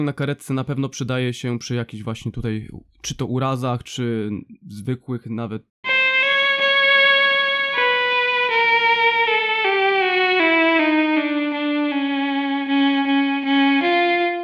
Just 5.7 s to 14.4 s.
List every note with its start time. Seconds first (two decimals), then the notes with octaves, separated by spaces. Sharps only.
5.85 C5
6.23 C#5
6.61 C#5
7.75 B4
8.51 A#4
9.27 A4
9.65 G4
10.03 F#4
10.40 E4
10.79 D#4
11.17 D4
11.54 D4
11.92 C#4
12.68 C#4
13.07 C#4
13.45 C#4
13.83 F4